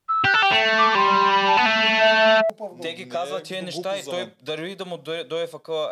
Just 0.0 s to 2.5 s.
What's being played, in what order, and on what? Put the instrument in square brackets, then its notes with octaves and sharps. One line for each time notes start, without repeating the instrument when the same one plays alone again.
[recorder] E6
[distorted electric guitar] G4 [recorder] F#6
[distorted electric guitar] A4
[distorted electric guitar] G4 [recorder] G5
[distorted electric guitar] A3
[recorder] D6
D6
[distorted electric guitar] G3 [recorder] C6
[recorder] B5
A5
[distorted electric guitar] B3
A3
[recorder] E5